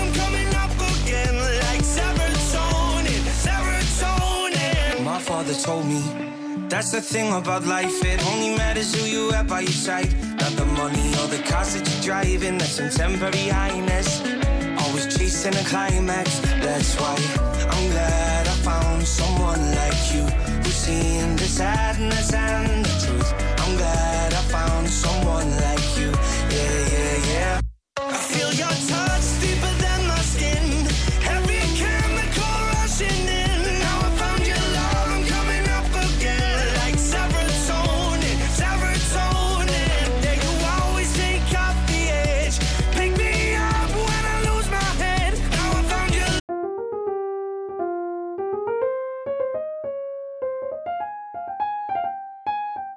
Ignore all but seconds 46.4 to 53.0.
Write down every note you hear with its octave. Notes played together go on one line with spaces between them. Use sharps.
F4
G4
A#4
G#4
G4
G4
F4
G4
G#4
A#4
C5
C#5
C5
D#5
C#5
C5
C#5
D#5
F5
G#5
F5
G5
G#5
G5
F5
G5
G#5
G5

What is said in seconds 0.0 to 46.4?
I'm coming up again like serotonin, serotonin. My father told me. That's the thing about life, it only matters who you have by your side. Not the money or the cars that you're driving, that's some temporary highness. Always chasing a climax, that's why I'm glad I found someone like you who's seen the sadness and the truth. I'm glad I found someone like you, yeah, yeah, yeah. I feel your touch